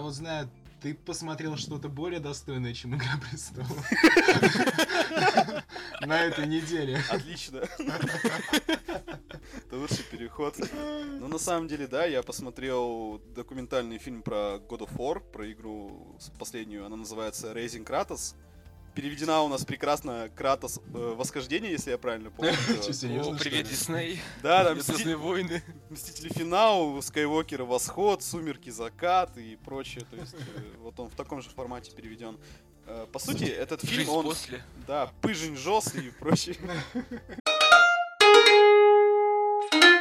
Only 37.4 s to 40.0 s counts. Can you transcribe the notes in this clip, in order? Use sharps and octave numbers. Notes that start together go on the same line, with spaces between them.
D#5
D#5
F5
G#4
A#4
G#4
D#4
F4